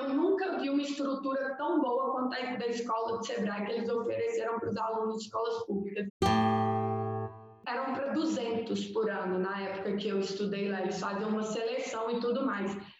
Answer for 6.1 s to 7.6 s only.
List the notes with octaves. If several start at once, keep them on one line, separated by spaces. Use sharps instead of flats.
A2 G4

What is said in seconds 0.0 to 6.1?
eu nunca vi uma estrutura tão boa quanto a da escola de Sebrae que eles ofereceram para os alunos de escolas públicas.